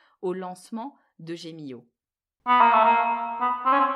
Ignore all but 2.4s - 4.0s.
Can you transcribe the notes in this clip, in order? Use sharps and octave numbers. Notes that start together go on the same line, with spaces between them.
B3
A#3
A3
A#3
B3
C4
C#4
C4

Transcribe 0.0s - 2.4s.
au lancement de Gemio.